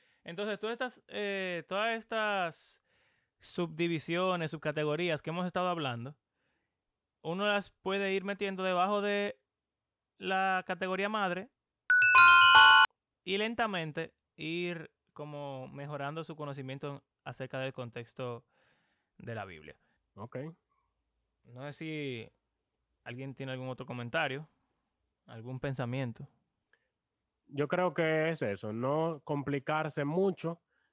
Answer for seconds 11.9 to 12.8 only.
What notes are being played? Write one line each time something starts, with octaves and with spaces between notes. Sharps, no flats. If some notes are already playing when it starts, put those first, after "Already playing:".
Already playing: F#6
E7
C6 F6 D#7
G7
F#7
A5 C#6 F#6 F#7
F#7